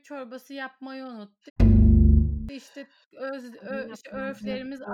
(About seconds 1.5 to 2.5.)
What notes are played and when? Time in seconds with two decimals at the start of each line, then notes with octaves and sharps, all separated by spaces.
1.60 G1 D2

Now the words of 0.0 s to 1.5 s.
çorbası yapmayı unuttu.